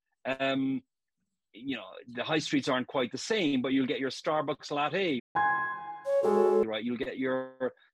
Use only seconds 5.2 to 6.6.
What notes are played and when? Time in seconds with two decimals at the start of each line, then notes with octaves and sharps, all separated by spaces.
5.35 G#5 C6 G#6
6.06 C#5
6.23 G#3 F#4 A4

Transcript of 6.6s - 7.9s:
right? You'll get your